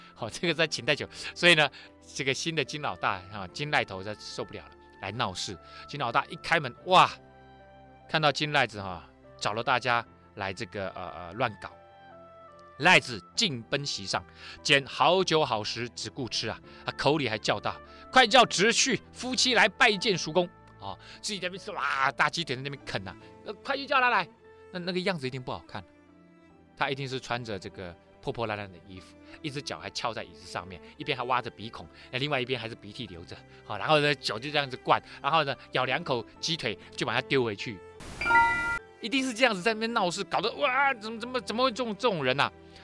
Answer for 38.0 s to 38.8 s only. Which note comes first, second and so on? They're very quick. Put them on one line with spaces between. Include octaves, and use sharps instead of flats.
D7 F6 A#5 B6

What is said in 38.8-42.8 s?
一定是这样子在那边闹事，搞得哇，怎么怎么怎么会这种这种人呐、